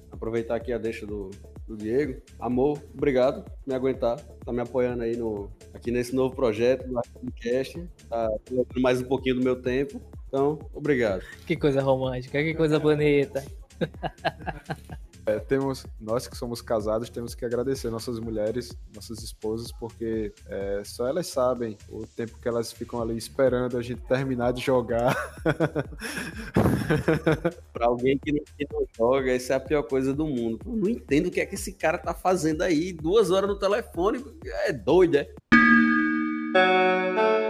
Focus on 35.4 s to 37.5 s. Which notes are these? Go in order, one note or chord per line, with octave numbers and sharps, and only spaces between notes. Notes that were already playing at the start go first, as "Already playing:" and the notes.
A#3 D#4
F#3
A3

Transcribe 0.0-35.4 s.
Aproveitar aqui a deixa do, do Diego. Amor, obrigado por me aguentar, tá me apoiando aí no, aqui nesse novo projeto do podcast, tá mais um pouquinho do meu tempo. Então, obrigado. Que coisa romântica, que coisa bonita. É, temos, nós que somos casados, temos que agradecer nossas mulheres, nossas esposas, porque é, só elas sabem o tempo que elas ficam ali esperando a gente terminar de jogar. pra alguém que não, que não, joga, essa é a pior coisa do mundo. Eu não entendo o que é que esse cara tá fazendo aí, duas horas no telefone, é doido, é?